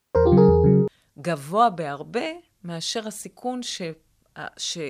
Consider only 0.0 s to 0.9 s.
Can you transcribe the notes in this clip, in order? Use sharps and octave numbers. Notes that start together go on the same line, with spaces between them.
E2 A#4 C5
F4 G4
C#3 F#3
G#4 A#4
E2
C#3 F#3